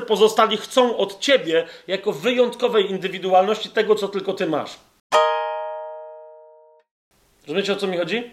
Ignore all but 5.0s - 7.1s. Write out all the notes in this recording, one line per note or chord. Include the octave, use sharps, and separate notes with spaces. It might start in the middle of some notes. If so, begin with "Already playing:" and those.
A#4 D#5 G#5 C6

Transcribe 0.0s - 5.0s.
pozostali chcą od ciebie, jako wyjątkowej indywidualności, tego, co tylko ty masz.